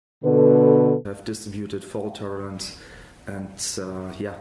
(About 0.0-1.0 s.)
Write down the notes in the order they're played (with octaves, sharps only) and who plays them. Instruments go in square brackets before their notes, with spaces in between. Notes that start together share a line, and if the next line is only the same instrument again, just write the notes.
[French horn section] B2 D3 A4 B4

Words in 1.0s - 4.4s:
have distributed, fault tolerant, and uh, yeah,